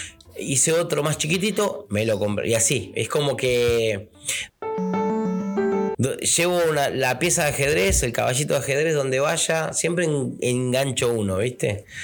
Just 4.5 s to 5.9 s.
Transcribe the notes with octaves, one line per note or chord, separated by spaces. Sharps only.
A4
F#3
G3 A4
A3
F#3
G3
A3 G4
G3 A4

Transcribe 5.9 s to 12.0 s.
llevo una- la pieza de ajedrez, el caballito de ajedrez donde vaya, siempre en- engancho uno, ¿viste?